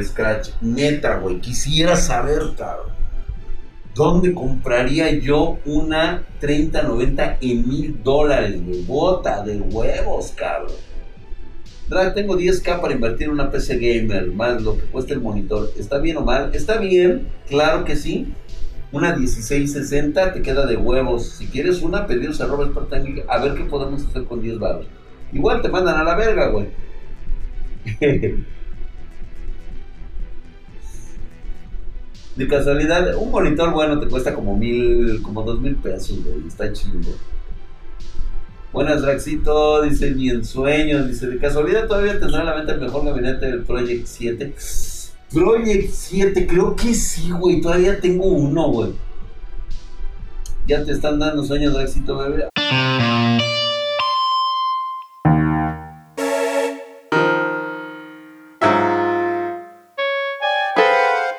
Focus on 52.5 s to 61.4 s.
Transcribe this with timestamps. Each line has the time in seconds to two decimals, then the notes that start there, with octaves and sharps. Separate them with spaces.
52.58 D4
52.71 C3
53.00 A#2
53.40 D5
54.00 C6
55.25 D#2
56.17 C#4 A#4 C#5 E5 A5
57.12 D#3 F3
58.62 G#2 F#3 F4 E5
59.98 C#5
60.42 D5 G5 G#5
60.76 G#4 A4 B4 C5 F5 F#5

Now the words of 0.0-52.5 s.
Scratch. Neta, güey, quisiera saber, cabrón. ¿Dónde compraría yo una 3090 en mil dólares, güey? Bota de huevos, cabrón. Tengo 10k para invertir en una PC gamer, más lo que cuesta el monitor. ¿Está bien o mal? Está bien, claro que sí. Una 1660 te queda de huevos. Si quieres una, pedidos a Robert a ver qué podemos hacer con 10 baros. Igual te mandan a la verga, güey. De casualidad, un monitor bueno te cuesta como mil, como dos mil pesos, güey. Está chido. Buenas, Draxito, dice ni en sueños, dice, de casualidad todavía tendrá la venta el mejor gabinete del Project 7. Project 7, creo que sí, güey, todavía tengo uno, güey. Ya te están dando sueños, Draxito, bebé.